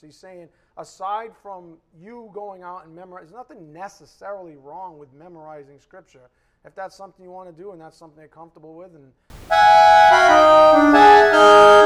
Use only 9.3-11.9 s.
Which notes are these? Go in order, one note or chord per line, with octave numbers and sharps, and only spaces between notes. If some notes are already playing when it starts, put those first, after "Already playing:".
E5 F#5 G#5
F#4 F5 G5 B5
D#4 G5
D4
G#4 E5 F#5 G#5 A5
D#4 G#4 F6 G6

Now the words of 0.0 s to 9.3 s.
He's saying, aside from you going out and memorizing, there's nothing necessarily wrong with memorizing Scripture. If that's something you want to do and that's something you're comfortable with and,